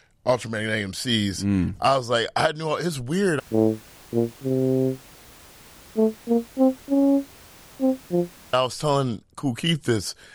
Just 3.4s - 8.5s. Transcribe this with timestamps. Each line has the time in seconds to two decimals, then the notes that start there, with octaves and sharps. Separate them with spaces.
3.52 A2
4.13 A#2
4.44 C3
5.97 A3
6.28 A#3
6.58 C4
6.89 C#4
7.81 C4
8.11 F3